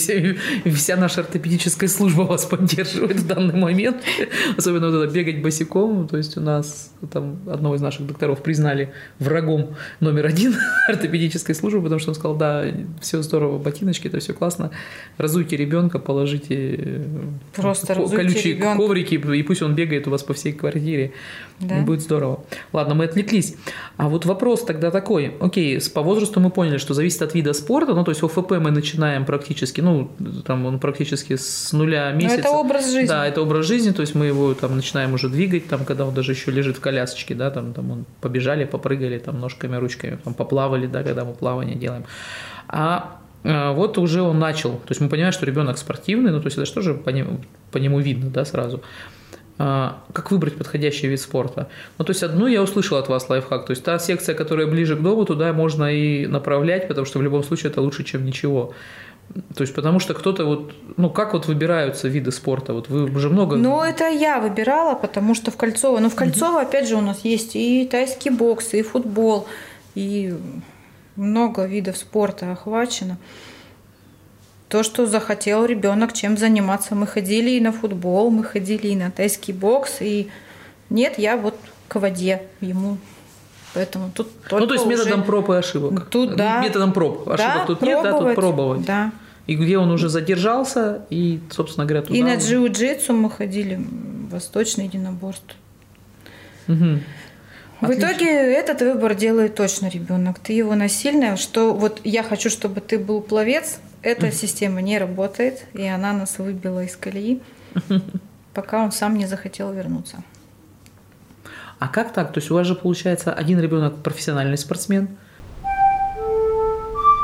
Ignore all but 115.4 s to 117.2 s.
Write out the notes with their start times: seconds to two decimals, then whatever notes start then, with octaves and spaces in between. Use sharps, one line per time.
115.64 G5
116.16 A4
116.96 D6